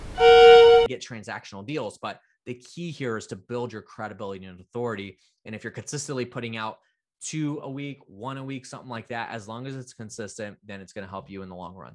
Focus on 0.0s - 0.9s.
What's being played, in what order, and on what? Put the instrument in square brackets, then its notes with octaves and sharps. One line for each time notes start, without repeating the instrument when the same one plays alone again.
[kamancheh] A#4 F#5